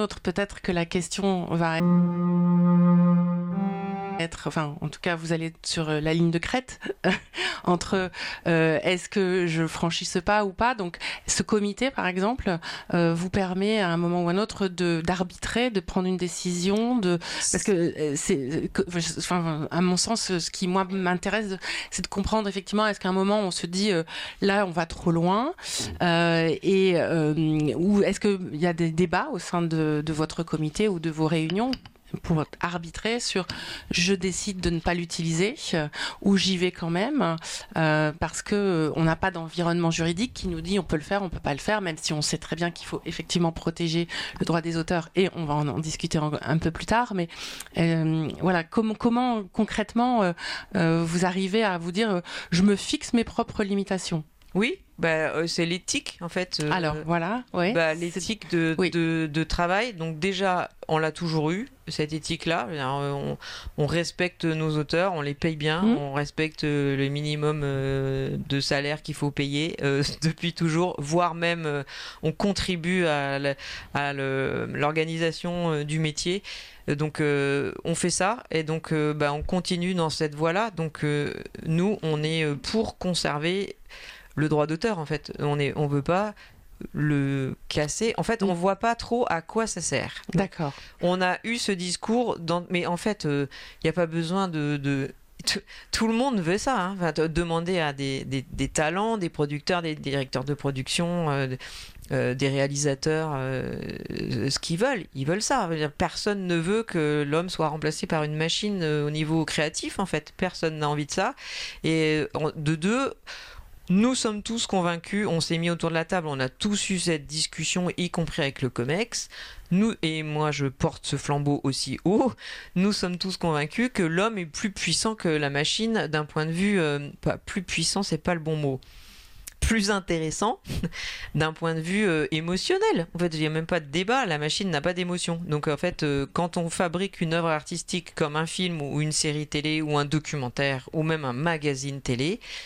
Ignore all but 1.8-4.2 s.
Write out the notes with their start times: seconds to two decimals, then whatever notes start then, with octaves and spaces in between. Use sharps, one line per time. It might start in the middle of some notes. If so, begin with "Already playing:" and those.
Already playing: F3
2.09 F3
3.53 G3